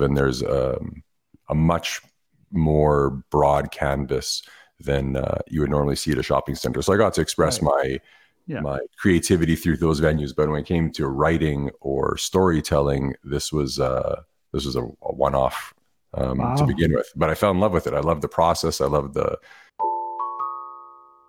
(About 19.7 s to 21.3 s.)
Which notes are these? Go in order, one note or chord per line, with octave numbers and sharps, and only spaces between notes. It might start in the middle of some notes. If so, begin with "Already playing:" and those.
F4 G#4 B4 D5 A5 B5
B5 C#6
C#6 D#6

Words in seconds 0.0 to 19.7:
And there's um, a much more broad canvas than uh, you would normally see at a shopping center. So I got to express right. my yeah. my creativity through those venues. But when it came to writing or storytelling, this was uh, this was a, a one off um, wow. to begin with. But I fell in love with it. I love the process. I love the